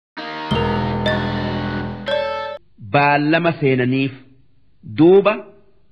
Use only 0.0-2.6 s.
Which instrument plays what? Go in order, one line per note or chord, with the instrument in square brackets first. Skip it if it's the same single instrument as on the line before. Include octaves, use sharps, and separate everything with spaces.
[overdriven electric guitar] A#3 D#4
[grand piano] E1 [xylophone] A#4 G7
[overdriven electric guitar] G2 F#4 [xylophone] D#5 A6
[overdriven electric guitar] A4 [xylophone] C#5 D5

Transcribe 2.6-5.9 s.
baallama seenaniif duuba